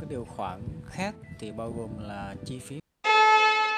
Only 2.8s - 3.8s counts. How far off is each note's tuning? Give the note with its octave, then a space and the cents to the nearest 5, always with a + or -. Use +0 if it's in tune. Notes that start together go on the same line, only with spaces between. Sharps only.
A4 -30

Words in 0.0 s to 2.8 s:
các điều khoản khác thì bao gồm là chi phí